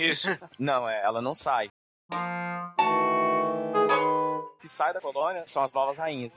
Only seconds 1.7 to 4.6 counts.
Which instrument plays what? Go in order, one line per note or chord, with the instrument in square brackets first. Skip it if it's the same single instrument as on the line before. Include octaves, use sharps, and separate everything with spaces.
[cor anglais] F3 [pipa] A#3
[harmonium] D#3 E3 A3 [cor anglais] F#4 [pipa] A5
[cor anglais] G#4
[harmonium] D#3 [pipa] G#4 C#5 C6 [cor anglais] B4